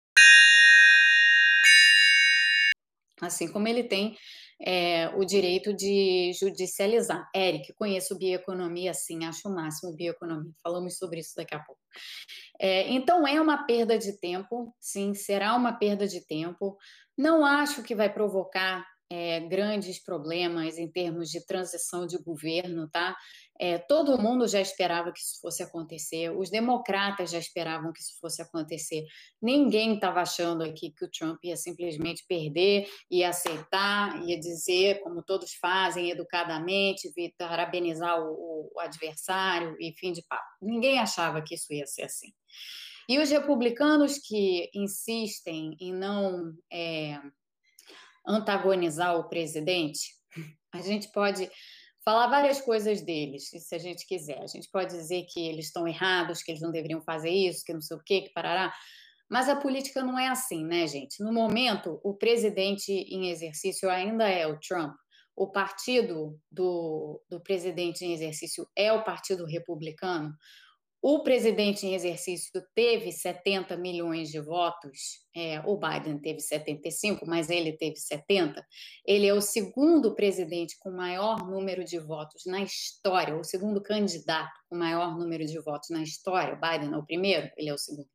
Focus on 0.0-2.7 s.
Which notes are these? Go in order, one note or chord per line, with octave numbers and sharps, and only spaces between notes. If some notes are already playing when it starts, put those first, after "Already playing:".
G6 G#6 A#6 D#7 F7
A6 C#7 F7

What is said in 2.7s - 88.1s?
Assim como ele tem é, o direito de judicializar. Eric, conheço bioeconomia, sim, acho o máximo bioeconomia. Falamos sobre isso daqui a pouco. É, então, é uma perda de tempo, sim, será uma perda de tempo. Não acho que vai provocar é, grandes problemas em termos de transição de governo, tá? É, todo mundo já esperava que isso fosse acontecer, os democratas já esperavam que isso fosse acontecer. Ninguém estava achando aqui que o Trump ia simplesmente perder, ia aceitar, ia dizer, como todos fazem, educadamente, parabenizar o, o adversário e fim de papo. Ninguém achava que isso ia ser assim. E os republicanos que insistem em não. É, antagonizar o presidente, a gente pode falar várias coisas deles, se a gente quiser. A gente pode dizer que eles estão errados, que eles não deveriam fazer isso, que não sei o quê, que parará. Mas a política não é assim, né, gente? No momento, o presidente em exercício ainda é o Trump. O partido do, do presidente em exercício é o Partido Republicano. O presidente em exercício teve 70 milhões de votos, é, o Biden teve 75, mas ele teve 70. Ele é o segundo presidente com maior número de votos na história, o segundo candidato com maior número de votos na história. O Biden é o primeiro, ele é o segundo.